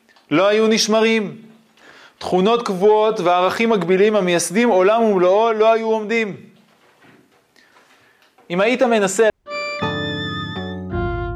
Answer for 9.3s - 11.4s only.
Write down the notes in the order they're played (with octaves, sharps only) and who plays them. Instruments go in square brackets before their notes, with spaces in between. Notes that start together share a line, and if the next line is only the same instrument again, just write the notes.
[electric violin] D5 D7
[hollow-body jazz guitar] F2 G#2 D3 [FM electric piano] D4 A4 D#6 [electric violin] A6
[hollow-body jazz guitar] F#2
[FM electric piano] G#1 D#2 A#2 [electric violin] F4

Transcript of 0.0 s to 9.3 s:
לא היו נשמרים. תכונות קבועות וערכים מגבילים המייסדים עולם ומלואו לא היו עומדים. אם היית מנסה